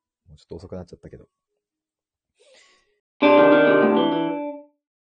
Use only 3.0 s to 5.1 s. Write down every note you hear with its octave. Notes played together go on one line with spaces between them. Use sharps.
C3 D4
D#3
D#3
C3
A2
E3
E3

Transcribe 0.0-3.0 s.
もうちょっと遅くなっちゃったけど。